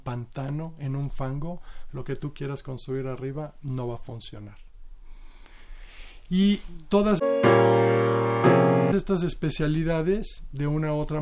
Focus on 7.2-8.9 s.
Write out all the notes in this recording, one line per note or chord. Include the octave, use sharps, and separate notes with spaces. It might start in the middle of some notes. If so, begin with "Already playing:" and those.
Already playing: A#3 C#4 C#5
A#2 G3 A#3 C#4
C3 F3 A#3 C#4 G#4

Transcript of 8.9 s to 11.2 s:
estas especialidades, de una u otra